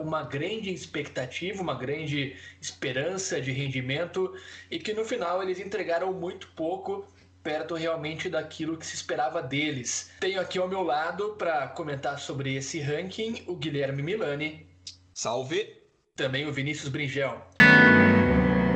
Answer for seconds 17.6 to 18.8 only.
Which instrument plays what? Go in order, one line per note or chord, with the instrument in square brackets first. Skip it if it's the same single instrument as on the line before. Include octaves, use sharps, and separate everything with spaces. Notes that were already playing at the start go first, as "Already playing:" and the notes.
Already playing: [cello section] G2 D#3 F#3 A3 C#4 [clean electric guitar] B3
[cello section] D2 C3 D#3 F#3